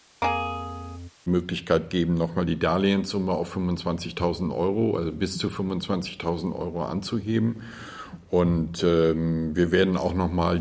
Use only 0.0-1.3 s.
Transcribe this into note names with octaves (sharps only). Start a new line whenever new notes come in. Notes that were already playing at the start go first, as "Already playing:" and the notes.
F2 A#3 G#4